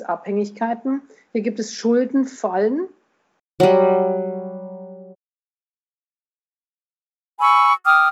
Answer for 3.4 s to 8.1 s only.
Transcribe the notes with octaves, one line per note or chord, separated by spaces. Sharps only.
F#3 G3
G#5 B5 C#6 E6
G5 D6 D#6 F6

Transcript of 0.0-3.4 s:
Abhängigkeiten, hier gibt es Schuldenfallen,